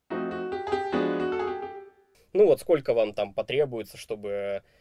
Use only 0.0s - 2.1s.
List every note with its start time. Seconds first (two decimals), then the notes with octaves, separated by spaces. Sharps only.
0.10 F3 A3 C4 D#4 F#4
0.31 F#4
0.52 G4
0.67 G#4
0.72 G4
0.92 F3 G#3 B3 D4 F#4
1.20 F#4
1.32 A4
1.39 G#4
1.47 G4
1.62 G4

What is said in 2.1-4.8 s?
Ну вот сколько вам там потребуется, чтобы